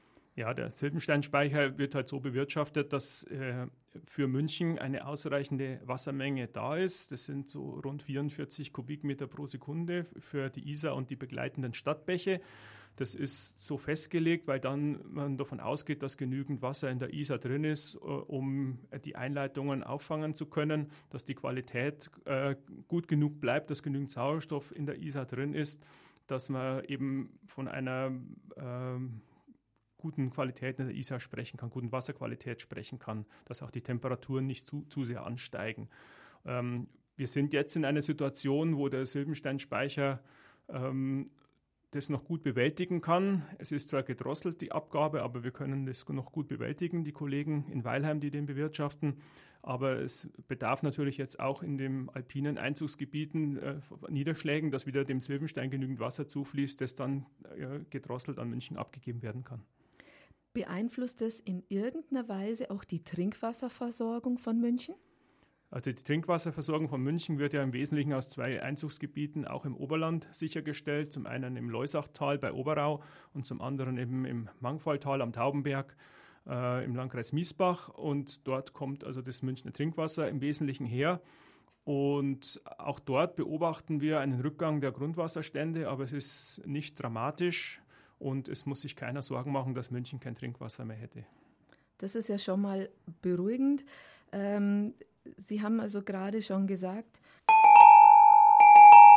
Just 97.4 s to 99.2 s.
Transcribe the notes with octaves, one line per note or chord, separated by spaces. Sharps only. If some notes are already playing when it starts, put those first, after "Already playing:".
A5
G#5
A#5
A5
G#5
G#5
A#5